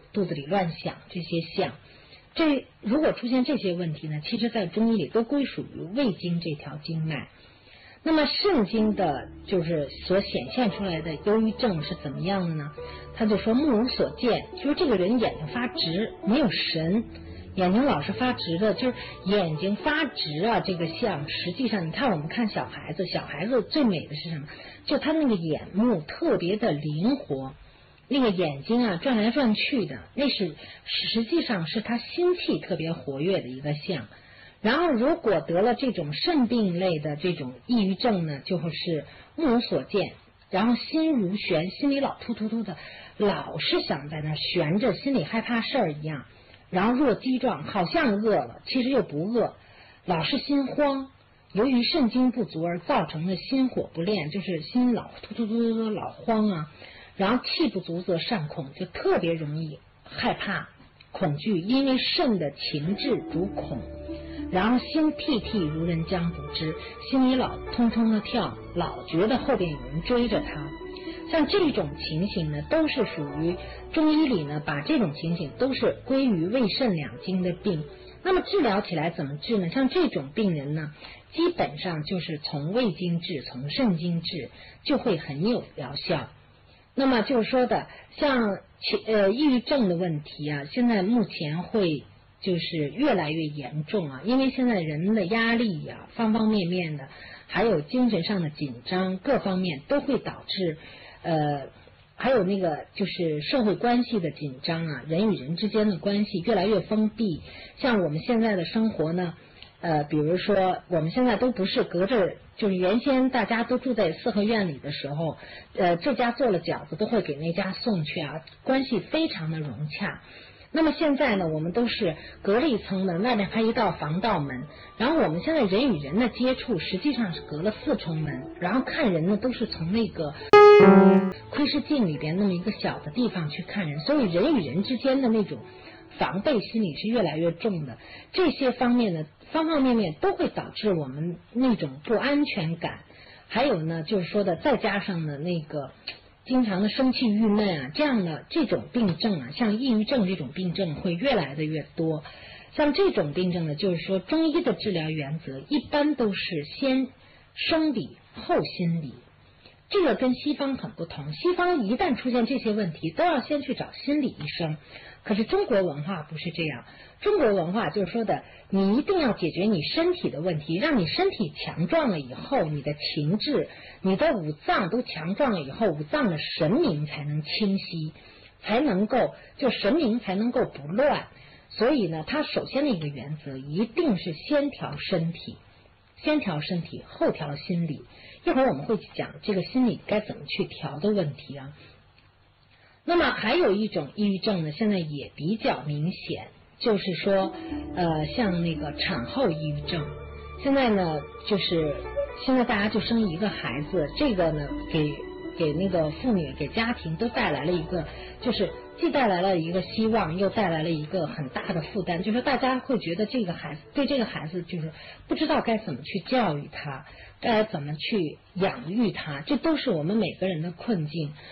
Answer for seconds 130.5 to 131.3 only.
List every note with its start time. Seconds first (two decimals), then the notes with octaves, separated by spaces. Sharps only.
130.53 G#4
130.80 F#3 G3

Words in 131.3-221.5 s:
窥视镜里边那么一个小的地方去看人，所以人与人之间的那种防备心理是越来越重的。这些方面呢，方方面面都会导致我们那种不安全感。还有呢，就是说的再加上呢那个。经常的生气郁闷啊，这样的这种病症啊，像抑郁症这种病症会越来的越多。像这种病症呢，就是说中医的治疗原则一般都是先生理后心理。这个跟西方很不同，西方一旦出现这些问题，都要先去找心理医生。可是中国文化不是这样，中国文化就是说的，你一定要解决你身体的问题，让你身体强壮了以后，你的情志、你的五脏都强壮了以后，五脏的神明才能清晰，才能够就神明才能够不乱。所以呢，他首先的一个原则一定是先调身体，先调身体，后调心理。一会儿我们会讲这个心理该怎么去调的问题啊。那么还有一种抑郁症呢，现在也比较明显，就是说呃，像那个产后抑郁症。现在呢，就是现在大家就生一个孩子，这个呢，给给那个妇女、给家庭都带来了一个就是。既带来了一个希望，又带来了一个很大的负担，就是大家会觉得这个孩子对这个孩子就是不知道该怎么去教育他，该怎么去养育他，这都是我们每个人的困境。